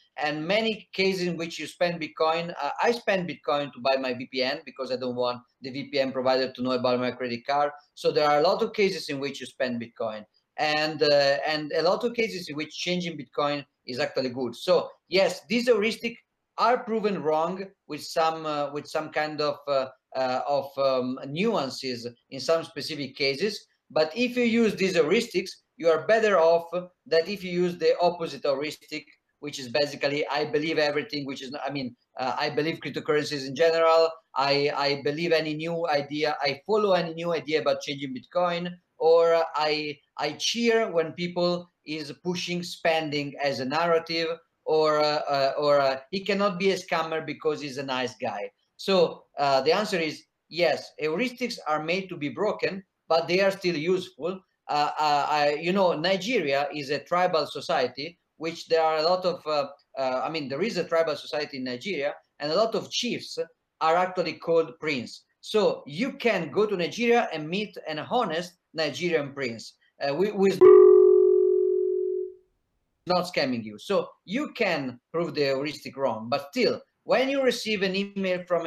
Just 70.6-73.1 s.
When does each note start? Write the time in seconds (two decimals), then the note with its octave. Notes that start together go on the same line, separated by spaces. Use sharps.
70.61 F#4 G#4